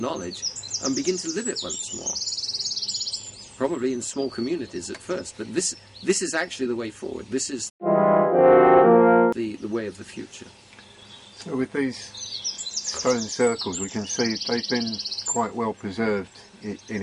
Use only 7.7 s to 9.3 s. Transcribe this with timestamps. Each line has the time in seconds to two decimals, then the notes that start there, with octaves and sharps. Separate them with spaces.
7.83 D2 E3 G3 G#3 F4
8.30 G#1 D3 F3 C4 F#4 G4
8.82 F3 A#3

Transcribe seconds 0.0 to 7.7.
knowledge and begin to live it once more. Probably in small communities at first, but this this is actually the way forward. This is